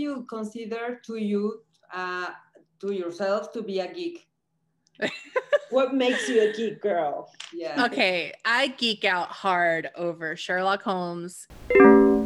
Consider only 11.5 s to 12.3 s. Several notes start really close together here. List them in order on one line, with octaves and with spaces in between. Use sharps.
B4 G4 C#4 A3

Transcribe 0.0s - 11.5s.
you consider to you, uh, to yourself, to be a geek? What makes you a geek girl? Yeah. Okay, I geek out hard over Sherlock Holmes